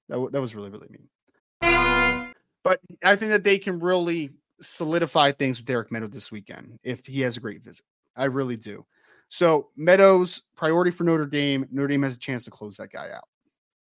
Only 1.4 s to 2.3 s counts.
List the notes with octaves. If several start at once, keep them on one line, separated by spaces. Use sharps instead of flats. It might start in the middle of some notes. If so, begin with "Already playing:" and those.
D1 B3 F4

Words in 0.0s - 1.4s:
That, w- that was really, really mean.